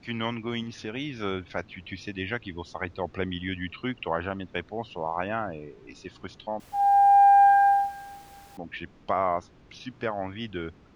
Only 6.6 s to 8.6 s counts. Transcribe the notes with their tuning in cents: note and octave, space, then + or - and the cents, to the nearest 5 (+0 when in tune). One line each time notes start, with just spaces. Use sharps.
G5 +35